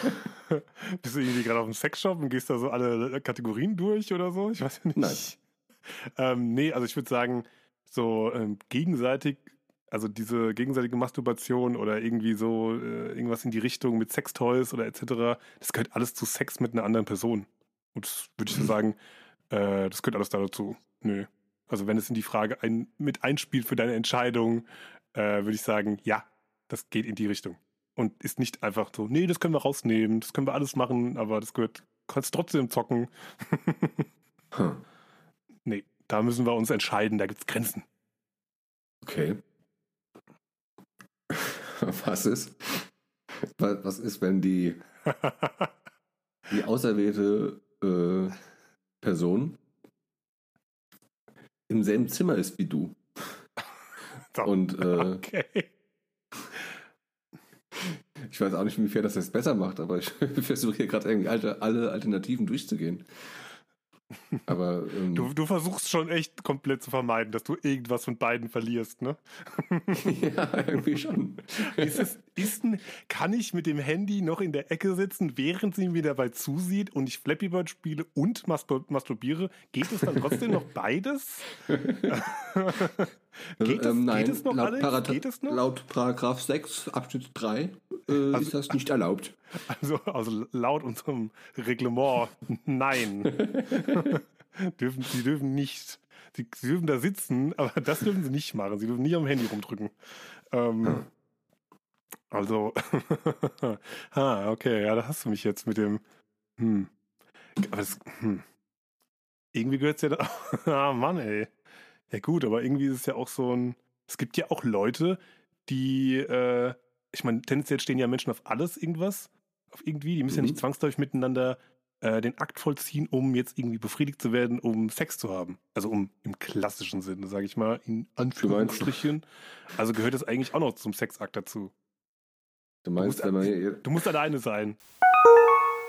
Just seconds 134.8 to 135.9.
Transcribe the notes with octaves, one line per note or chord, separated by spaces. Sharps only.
F#5
D#6
A#4
A5
C#6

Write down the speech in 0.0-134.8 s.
Bist du irgendwie gerade auf dem Sexshop und gehst da so alle Kategorien durch oder so? Ich weiß ja nicht. Nein. Ähm, nee, also ich würde sagen, so ähm, gegenseitig, also diese gegenseitige Masturbation oder irgendwie so äh, irgendwas in die Richtung mit Sextoys oder etc., das gehört alles zu Sex mit einer anderen Person. Und das würde ich so sagen, äh, das gehört alles da dazu. Nö. Also wenn es in die Frage ein, mit einspielt für deine Entscheidung, äh, würde ich sagen, ja, das geht in die Richtung. Und ist nicht einfach so, nee, das können wir rausnehmen, das können wir alles machen, aber das gehört, kannst trotzdem zocken. Hm. Nee, da müssen wir uns entscheiden, da gibt's Grenzen. Okay. Was ist? wa- Was ist, wenn die, die auserwählte äh, Person im selben Zimmer ist wie du? So. Und äh, okay. ich weiß auch nicht, inwiefern das jetzt besser macht, aber ich versuche hier gerade irgendwie alte, alle Alternativen durchzugehen. Aber ähm, Du, du versuchst schon echt komplett zu vermeiden, dass du irgendwas von beiden verlierst, ne? ja, irgendwie schon. Ist es, ist ein, kann ich mit dem Handy noch in der Ecke sitzen, während sie mir dabei zusieht und ich Flappy Bird spiele und mastur masturbiere? Geht es dann trotzdem noch beides? Geht es- geht es noch, Alex? Parata- Geht es noch? laut Paragraph 6 Abschnitt 3 äh, ist das nicht erlaubt. Also, also laut unserem Reglement, nein. dürfen, sie dürfen nicht. Sie, sie dürfen da sitzen, aber das dürfen sie nicht machen. Sie dürfen nicht am Handy rumdrücken. Ähm, also, ah, okay, ja, da hast du mich jetzt mit dem. Hm. Aber das, hm. Irgendwie gehört's ja da. ah, Mann, ey. Ja, gut, aber irgendwie ist es ja auch so ein. Es gibt ja auch Leute, die, äh, ich meine, tendenziell stehen ja Menschen auf alles irgendwas auf irgendwie, die müssen ja Mhm. nicht zwangsläufig miteinander äh, den Akt vollziehen, um jetzt irgendwie befriedigt zu werden, um Sex zu haben. Also um im klassischen Sinne, sage ich mal, in Anführungsstrichen. Also gehört das eigentlich auch noch zum Sexakt dazu. Du meinst, musst- wenn man hier, Du musst alleine sein.